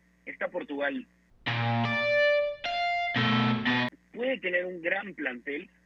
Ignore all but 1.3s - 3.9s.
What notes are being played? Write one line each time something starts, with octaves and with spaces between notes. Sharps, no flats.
A#2
D5
F5
B2 A3
B2 B3